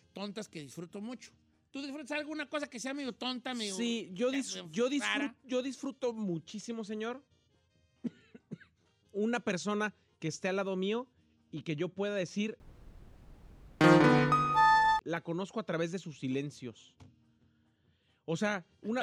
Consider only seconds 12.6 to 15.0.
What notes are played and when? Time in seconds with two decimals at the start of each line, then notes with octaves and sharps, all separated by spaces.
13.81 D#3 F3
14.00 D3 B3
14.32 D#6
14.55 A5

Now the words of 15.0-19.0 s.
la conozco a través de sus silencios. O sea, una...